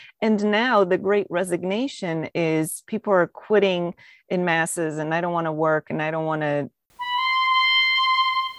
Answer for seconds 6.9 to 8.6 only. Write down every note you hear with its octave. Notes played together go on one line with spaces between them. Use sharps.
B5
C6
C6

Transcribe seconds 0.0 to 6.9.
and now the great resignation is people are quitting in masses and i don't want to work and i don't want to